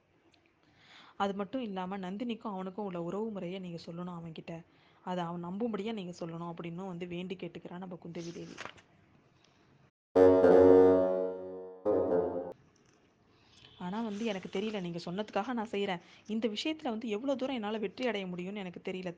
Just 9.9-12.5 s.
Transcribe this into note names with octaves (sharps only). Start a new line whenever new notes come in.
F#2
F2
F#2
G#2
F#2
F2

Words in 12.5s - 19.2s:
ஆனால் வந்து எனக்கு தெரியல. நீங்கள் சொன்னதுக்காக நான் செய்கிறேன் இந்த விஷயத்தில் வந்து எவ்வளோ தூரம் என்னால் வெற்றி அடைய முடியும்னு எனக்கு தெரியல.